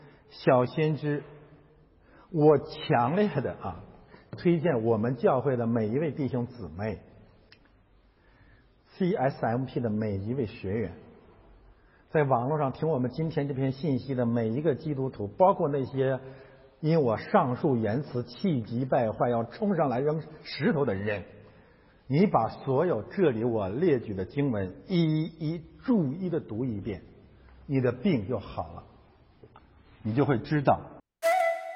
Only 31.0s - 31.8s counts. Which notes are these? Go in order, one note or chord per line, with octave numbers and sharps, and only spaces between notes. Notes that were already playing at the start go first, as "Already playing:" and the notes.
E5
F#5
E5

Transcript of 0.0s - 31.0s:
小先知，我强烈的啊！推荐我们教会的每一位弟兄姊妹，CSMP 的每一位学员，在网络上听我们今天这篇信息的每一个基督徒，包括那些因我上述言辞气急败坏要冲上来扔石头的人，你把所有这里我列举的经文一一逐一的读一遍，你的病就好了，你就会知道